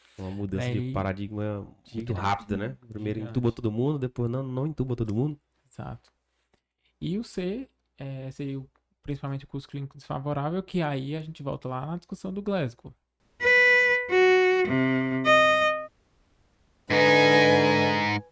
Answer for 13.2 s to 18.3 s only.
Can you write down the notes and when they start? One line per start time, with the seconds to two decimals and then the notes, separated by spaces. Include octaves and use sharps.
13.42 B4
14.10 F#4
14.67 C3
15.26 D#5
16.90 G#2 D3 D#4 B4 G#5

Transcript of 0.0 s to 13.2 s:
Uma mudança Aí- de paradigma muito rápida, né? Primeiro gigante. entuba todo mundo, depois não, não entuba todo mundo. Exato. E o C é, seria principalmente o curso clínico desfavorável, que aí a gente volta lá na discussão do Glasgow.